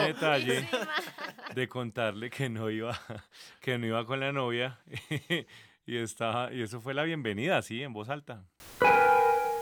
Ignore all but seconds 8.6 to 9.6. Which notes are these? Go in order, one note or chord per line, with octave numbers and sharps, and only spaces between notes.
A#4 B4 G5 G#5